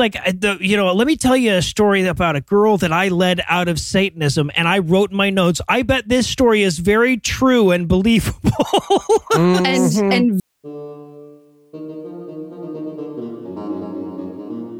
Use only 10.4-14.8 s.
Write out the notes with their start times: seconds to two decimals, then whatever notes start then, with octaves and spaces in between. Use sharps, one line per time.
10.64 D3
11.73 D#3
11.88 D#3
12.04 F3
12.27 D#3
12.51 F3
12.62 D#3
12.74 D#3
12.86 D#3
12.97 D3
13.16 B2
13.21 A#2
13.44 F#2
13.56 G#2
13.69 F#2
13.81 G#2
13.93 F#2
14.05 G#2
14.18 F#2
14.37 G#2
14.49 A#2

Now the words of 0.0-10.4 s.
like, uh, the, you know, let me tell you a story about a girl that I led out of Satanism, and I wrote in my notes. I bet this story is very true and believable. Mm-hmm. and and